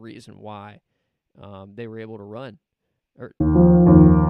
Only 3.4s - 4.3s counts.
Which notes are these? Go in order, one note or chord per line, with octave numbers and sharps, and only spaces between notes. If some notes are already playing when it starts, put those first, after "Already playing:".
Already playing: D#2
F3
D#2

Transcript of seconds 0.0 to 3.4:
reason why um, they were able to run, or